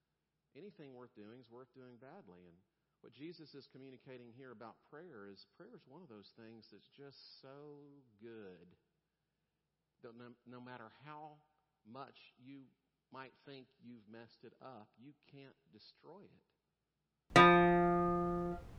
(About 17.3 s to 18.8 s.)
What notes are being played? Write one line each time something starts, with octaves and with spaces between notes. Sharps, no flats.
F3